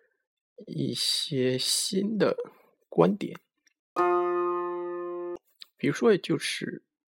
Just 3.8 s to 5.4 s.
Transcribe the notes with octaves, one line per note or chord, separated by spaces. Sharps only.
F3 D#6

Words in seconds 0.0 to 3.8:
一些新的观点，